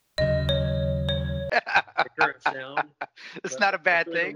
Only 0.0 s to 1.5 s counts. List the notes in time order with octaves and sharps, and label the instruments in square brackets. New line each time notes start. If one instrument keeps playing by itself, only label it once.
[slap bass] D#2 C#3 F#3 [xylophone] D#5
[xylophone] C#5
C#5